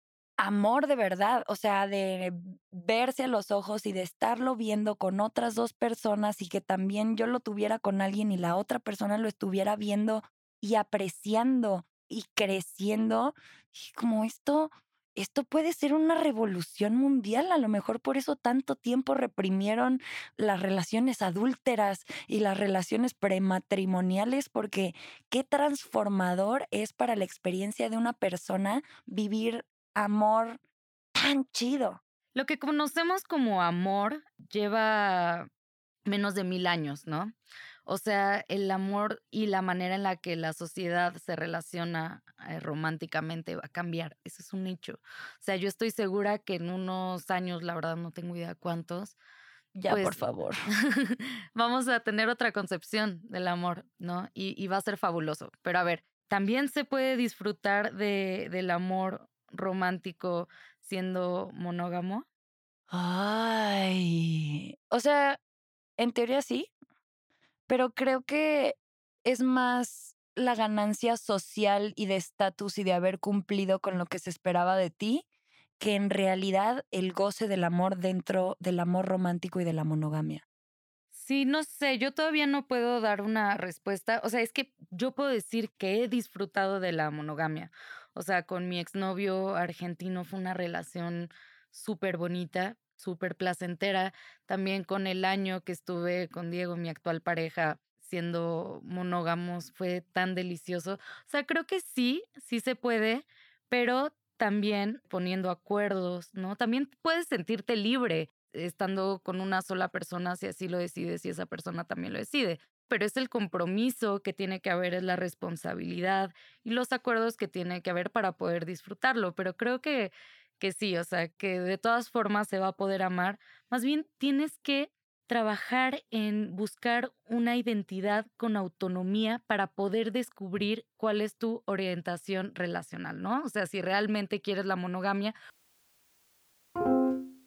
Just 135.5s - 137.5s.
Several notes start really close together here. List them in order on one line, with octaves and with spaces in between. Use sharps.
F4 G#4 C4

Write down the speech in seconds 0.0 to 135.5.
amor de verdad, o sea, de verse a los ojos y de estarlo viendo con otras dos personas y que también yo lo tuviera con alguien y la otra persona lo estuviera viendo y apreciando y creciendo. Y como esto, esto puede ser una revolución mundial. A lo mejor por eso tanto tiempo reprimieron las relaciones adúlteras y las relaciones prematrimoniales, porque qué transformador es para la experiencia de una persona vivir amor tan chido. Lo que conocemos como amor lleva menos de mil años, ¿no? O sea, el amor y la manera en la que la sociedad se relaciona eh, románticamente va a cambiar. Eso es un hecho. O sea, yo estoy segura que en unos años, la verdad no tengo idea cuántos. Ya, por pues, favor. vamos a tener otra concepción del amor, ¿no? Y, va a ser fabuloso. Pero a ver, también se puede disfrutar de, del amor romántico siendo monógamo. Ay. O sea, en teoría sí, pero creo que es más la ganancia social y de estatus y de haber cumplido con lo que se esperaba de ti que en realidad el goce del amor dentro del amor romántico y de la monogamia. Sí, no sé, yo todavía no puedo dar una respuesta. O sea, es que yo puedo decir que he disfrutado de la monogamia. O sea, con mi exnovio argentino fue una relación súper bonita, súper placentera. También con el año que estuve con Diego, mi actual pareja, siendo monógamos, fue tan delicioso. O sea, creo que sí, sí se puede, pero también poniendo acuerdos, ¿no? También puedes sentirte libre estando con una sola persona si así lo decides y esa persona también lo decide. Pero es el compromiso que tiene que haber, es la responsabilidad y los acuerdos que tiene que haber para poder disfrutarlo. Pero creo que que sí, o sea, que de todas formas se va a poder amar. Más bien tienes que trabajar en buscar una identidad con autonomía para poder descubrir cuál es tu orientación relacional, ¿no? O sea, si realmente quieres la monogamia